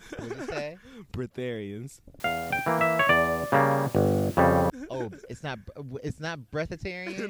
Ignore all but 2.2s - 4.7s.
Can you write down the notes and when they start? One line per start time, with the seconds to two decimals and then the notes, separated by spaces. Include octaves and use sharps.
2.24 E2 F5
2.52 G5
2.66 E3 A#3
2.81 E5
2.99 C#5
3.09 E2 D5
3.52 C#3 G3 A#3
3.95 G1
4.37 F2 C#3 G3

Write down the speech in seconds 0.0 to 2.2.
what did you say? breatharians.